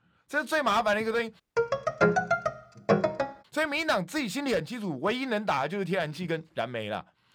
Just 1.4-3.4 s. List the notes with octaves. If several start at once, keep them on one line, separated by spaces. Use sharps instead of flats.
A#4
C#5
D#5
G#2 F3 G#3 F5
F#5
F5
D#5
G#2 D#3 F#3 C#5
D#4
C#4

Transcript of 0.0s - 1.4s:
这是最麻烦的一个东西。